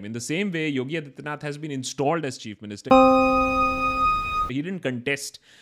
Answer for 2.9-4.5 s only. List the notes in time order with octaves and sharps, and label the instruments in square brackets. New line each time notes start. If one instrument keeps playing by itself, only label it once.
[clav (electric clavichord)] C4 [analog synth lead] D#6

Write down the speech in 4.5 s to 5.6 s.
He didn't contest.